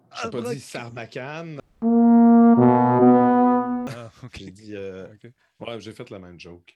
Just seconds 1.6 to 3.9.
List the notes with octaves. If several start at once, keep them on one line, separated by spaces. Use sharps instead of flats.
A#3
B2
B3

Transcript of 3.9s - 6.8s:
Ah, OK. J'ai dit. euh. Ouais, j'ai fait la même joke.